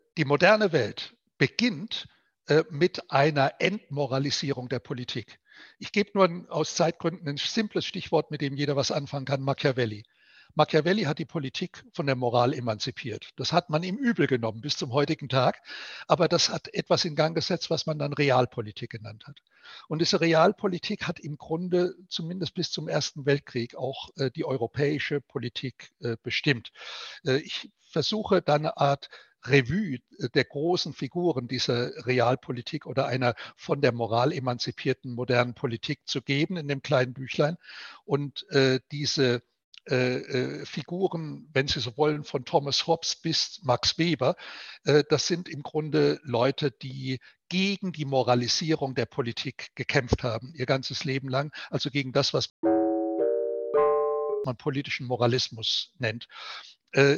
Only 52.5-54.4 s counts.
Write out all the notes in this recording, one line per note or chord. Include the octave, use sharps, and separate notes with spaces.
E4 G#4 C#5 F#5
G4 A#4 D5
A4 D5 G5 C6
G#4